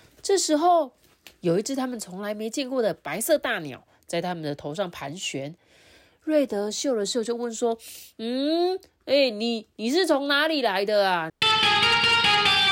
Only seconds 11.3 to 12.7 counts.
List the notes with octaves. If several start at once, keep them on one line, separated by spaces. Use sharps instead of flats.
A4
G#4
A#4
A#4
G#4
G4